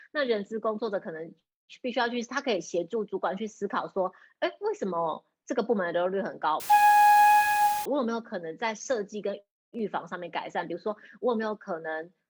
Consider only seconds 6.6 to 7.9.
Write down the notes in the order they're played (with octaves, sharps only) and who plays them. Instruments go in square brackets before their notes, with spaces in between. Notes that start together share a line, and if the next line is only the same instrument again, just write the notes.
[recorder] G#5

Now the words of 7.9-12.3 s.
我有没有可能在设计跟预防上面改善，比如说我有没有可能